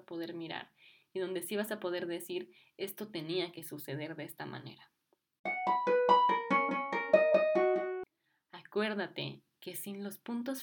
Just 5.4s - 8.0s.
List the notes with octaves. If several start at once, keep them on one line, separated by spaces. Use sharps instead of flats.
F#5
B5
B4
B5
A#4
C#4
C#4
A#4
D#5
D#5
F#4
F#4